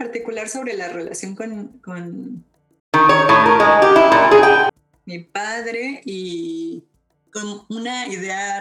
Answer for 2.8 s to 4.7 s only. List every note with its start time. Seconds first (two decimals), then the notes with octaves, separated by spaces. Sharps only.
2.94 D#3
3.09 C#5
3.29 A2
3.46 A#4
3.60 G#3
3.82 G4
3.96 E4
4.12 A#2
4.31 G#4
4.43 G5